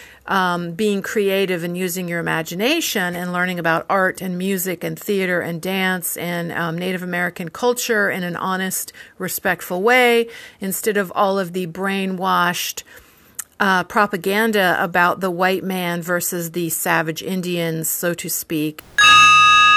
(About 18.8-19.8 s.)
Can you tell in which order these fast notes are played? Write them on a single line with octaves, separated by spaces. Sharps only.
G#6 D#6 E7